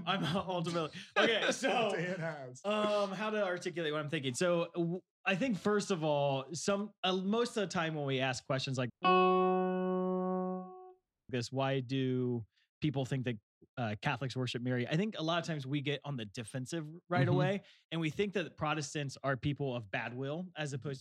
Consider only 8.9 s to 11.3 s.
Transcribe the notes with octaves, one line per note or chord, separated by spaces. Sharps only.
F#3 F#4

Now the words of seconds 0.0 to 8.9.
i'm ultimately okay so Dan has. um how to articulate what i'm thinking so w- i think first of all some uh, most of the time when we ask questions like